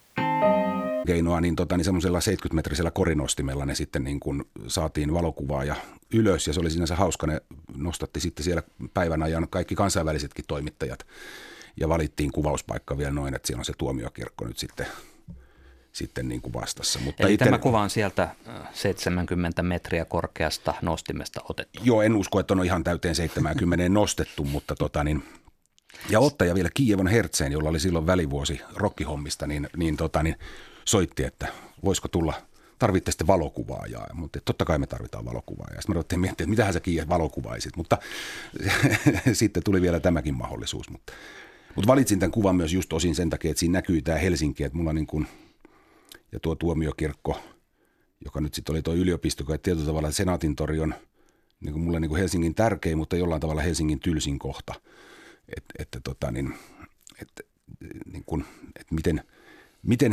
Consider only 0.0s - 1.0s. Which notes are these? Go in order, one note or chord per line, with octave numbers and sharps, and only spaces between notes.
D#3 C4 A5
G1 F#2 G3 D#5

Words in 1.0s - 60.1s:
keinoa, niin, tota, niin semmoisella 70-metrisellä korinostimella ne sitten niin kuin saatiin valokuvaa ja ylös. Ja se oli sinänsä hauska, ne nostatti sitten siellä päivän ajan kaikki kansainvälisetkin toimittajat ja valittiin kuvauspaikka vielä noin, että siellä on se tuomiokirkko nyt sitten sitten niin kuin vastassa. Mutta Eli ite... tämä kuva on sieltä 70 äh, metriä korkeasta nostimesta otettu? Joo, en usko, että on ihan täyteen 70 nostettu, mutta tota niin, ja ottaja vielä Kievon Hertseen, jolla oli silloin välivuosi rokkihommista, niin, niin, tota, niin soitti, että voisiko tulla, tarvitte sitten valokuvaajaa. Mutta totta kai me tarvitaan valokuvaajaa. Sitten me ruvettiin miettiä, että mitähän sä Kiev valokuvaisit, mutta sitten tuli vielä tämäkin mahdollisuus. Mutta, mutta valitsin tämän kuvan myös just osin sen takia, että siinä näkyy tämä Helsinki, että mulla niin kuin– ja tuo tuomiokirkko, joka nyt sitten oli tuo yliopisto, että tietyllä tavalla Senaatin tori on niin kuin mulle niin kuin Helsingin tärkein, mutta jollain tavalla Helsingin tylsin kohta. Että et, tota, niin, et, niin kuin, et miten, miten